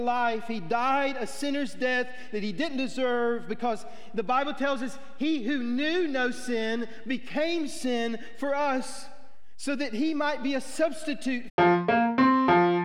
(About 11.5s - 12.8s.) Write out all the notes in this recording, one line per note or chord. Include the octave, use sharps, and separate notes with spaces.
F3
A#3
C4
F3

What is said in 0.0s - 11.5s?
life. He died a sinner's death that he didn't deserve because the Bible tells us he who knew no sin became sin for us so that he might be a substitute